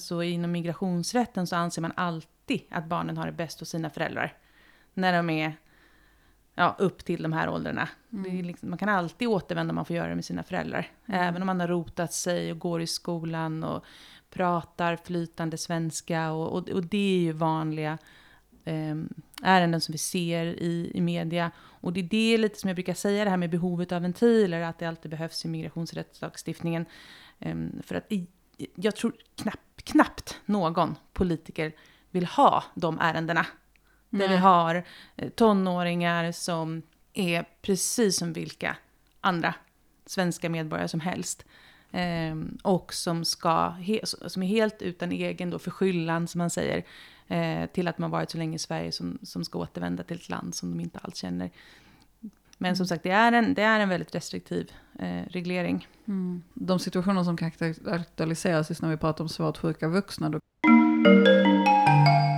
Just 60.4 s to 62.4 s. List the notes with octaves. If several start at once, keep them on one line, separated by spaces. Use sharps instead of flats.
A#3 D#4
G3 A#4
C5
D4
G#5
D3 G5
F5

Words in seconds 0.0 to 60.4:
Så inom migrationsrätten så anser man alltid att barnen har det bäst hos sina föräldrar när de är ja, upp till de här åldrarna. Mm. Liksom, man kan alltid återvända om man får göra det med sina föräldrar. Mm. Även om man har rotat sig och går i skolan och pratar flytande svenska. Och, och, och det är ju vanliga eh, ärenden som vi ser i, i media. Och det är det lite som jag brukar säga, det här med behovet av ventiler, att det alltid behövs i migrationsrättslagstiftningen. Eh, för att i, jag tror knappt knappt någon politiker vill ha de ärendena. Där vi Nej. har eh, tonåringar som är precis som vilka andra svenska medborgare som helst. Ehm, och som, ska, he, som är helt utan egen då förskyllan, som man säger, eh, till att man varit så länge i Sverige som, som ska återvända till ett land som de inte alls känner. Men som sagt, det är en, det är en väldigt restriktiv eh, reglering. Mm. De situationer som kan aktu- aktualiseras just när vi pratar om svårt sjuka vuxna, då